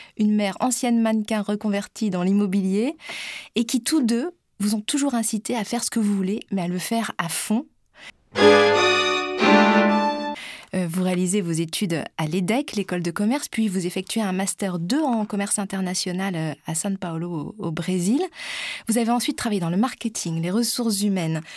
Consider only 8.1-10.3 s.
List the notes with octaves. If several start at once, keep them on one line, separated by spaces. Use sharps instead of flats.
G#2 D4 G#4 B4 F5 G#6
F#4 D5 D#6
G#3 A3 D4 E4 F4 G4
A5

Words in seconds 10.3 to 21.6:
vous réalisez vos études à l'EDEC, l'école de commerce, puis vous effectuez un master 2 en commerce international euh, à São Paulo, au, Brésil. Vous avez ensuite travaillé dans le marketing, les ressources humaines.